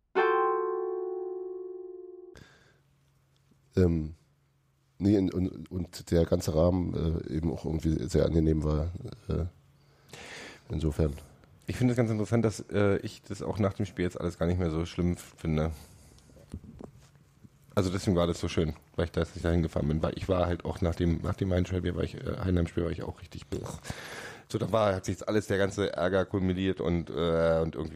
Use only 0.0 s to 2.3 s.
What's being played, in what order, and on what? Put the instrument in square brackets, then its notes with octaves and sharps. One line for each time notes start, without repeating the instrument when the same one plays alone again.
[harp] F4 F#4 A4 G5 C6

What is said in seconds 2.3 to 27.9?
Ähm, nee, und, und, und der ganze Rahmen äh, eben auch irgendwie sehr angenehm war. Äh, insofern. Ich finde es ganz interessant, dass äh, ich das auch nach dem Spiel jetzt alles gar nicht mehr so schlimm finde. Also deswegen war das so schön, weil ich da hingefahren bin. Weil ich war halt auch nach dem, nach dem Heimspiel war ich, äh, Heidenheim-Spiel war ich auch richtig. Boah. So, da war, hat sich jetzt alles, der ganze Ärger kulminiert und, äh, und irgendwie